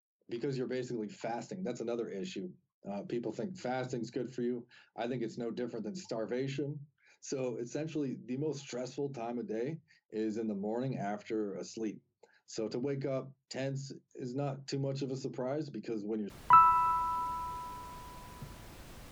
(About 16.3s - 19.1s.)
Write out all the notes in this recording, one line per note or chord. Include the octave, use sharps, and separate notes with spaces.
B5 E6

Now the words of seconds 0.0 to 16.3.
because you're basically fasting, that's another issue. Uh, people think fasting's good for you. I think it's no different than starvation. So essentially, the most stressful time of day is in the morning after a sleep. So to wake up tense is not too much of a surprise because when you're